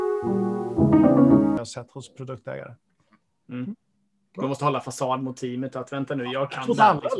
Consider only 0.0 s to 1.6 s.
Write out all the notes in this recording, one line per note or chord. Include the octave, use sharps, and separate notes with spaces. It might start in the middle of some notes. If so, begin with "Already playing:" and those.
Already playing: F#4 G#4
A#2 G3
E2 C#3 E3 G#3
D#4
C4 D4
B3 C#4
D#3 G#3 C#4 D#4